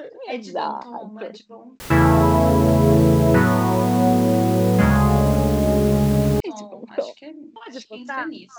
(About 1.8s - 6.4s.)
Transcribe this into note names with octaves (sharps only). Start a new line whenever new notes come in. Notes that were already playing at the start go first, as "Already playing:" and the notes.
E2 C#3 E3 A3 E4
A2 F#3 B3
D2 C#3 G#3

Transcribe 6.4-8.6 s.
É de bom tom. Acho que é, pode acho botar, nisso.